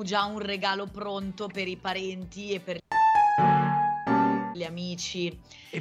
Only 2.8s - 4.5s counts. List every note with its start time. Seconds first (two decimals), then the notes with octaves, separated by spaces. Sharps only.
2.92 A5
3.15 G#5
3.38 D3 F#3 A#3
4.07 B2 G3 A#3 C#4 A5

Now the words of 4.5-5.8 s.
gli amici. E